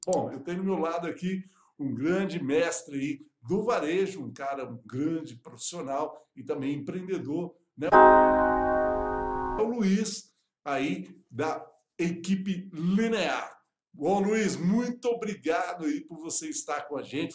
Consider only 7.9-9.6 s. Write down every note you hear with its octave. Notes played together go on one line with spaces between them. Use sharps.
G#3 C4 D#4 F#4